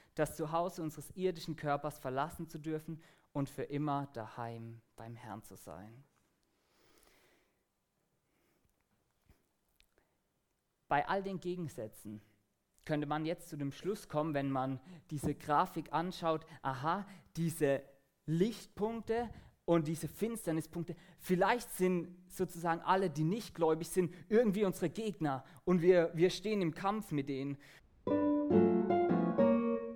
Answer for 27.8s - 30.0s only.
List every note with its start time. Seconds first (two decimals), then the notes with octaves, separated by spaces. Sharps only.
28.07 D4 B4
28.50 F#3 A3 C#4 F4
28.90 F4 F5
29.09 F3 A3 B3 C#4 E4
29.38 A#3 A#4 C#5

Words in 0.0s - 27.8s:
das Zuhause unseres irdischen Körpers verlassen zu dürfen und für immer daheim beim Herrn zu sein. Bei all den Gegensätzen könnte man jetzt zu dem Schluss kommen, wenn man diese Grafik anschaut, aha, diese Lichtpunkte und diese Finsternispunkte, vielleicht sind sozusagen alle, die nicht gläubig sind, irgendwie unsere Gegner und wir, wir stehen im Kampf mit denen.